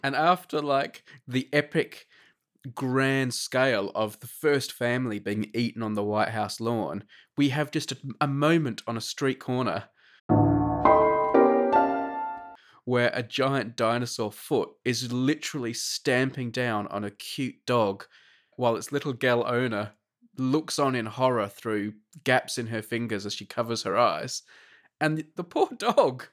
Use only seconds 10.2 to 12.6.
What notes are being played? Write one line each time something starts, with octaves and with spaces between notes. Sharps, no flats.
A1 D2
A4 D#5 G5 B5 C6
B3 C#4 G4 A#4
F5 A5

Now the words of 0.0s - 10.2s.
And after like the epic grand scale of the first family being eaten on the White House lawn, we have just a, a moment on a street corner